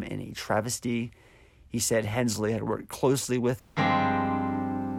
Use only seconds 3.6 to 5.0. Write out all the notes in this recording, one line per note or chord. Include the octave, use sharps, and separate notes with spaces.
G2 F3 G#3 C4 D4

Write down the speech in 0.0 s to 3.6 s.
and a travesty. He said Hensleigh had worked closely with